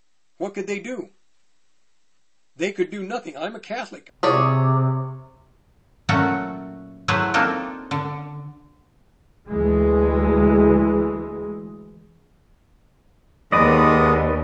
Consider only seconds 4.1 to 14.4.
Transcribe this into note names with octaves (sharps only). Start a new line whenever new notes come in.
C3 G#4 C#5 D5
A#2 F#3 A3 C#4 F#4 F#5
F#3 A3 E4 G#4 B4 C5
A#3 C4 D4 D#4 F4 A4
D3
D2 E3 G#3
D#2 G#3 B3 B4 D5 D#5 D#6